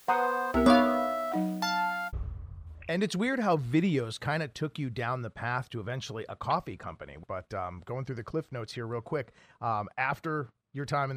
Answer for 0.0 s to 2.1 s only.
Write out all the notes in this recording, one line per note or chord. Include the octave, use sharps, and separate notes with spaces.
B3 B4 C5 F#5 A#5 C6 D#6
C2 B3 A#4 E5
B3 D#4 C#5 F5 D6
F#3 D#4 F#5
F5 A5